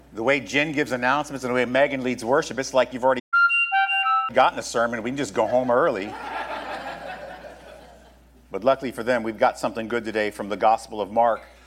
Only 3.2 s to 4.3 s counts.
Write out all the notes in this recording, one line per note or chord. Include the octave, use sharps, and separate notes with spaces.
F6
F7
G5
F7
E6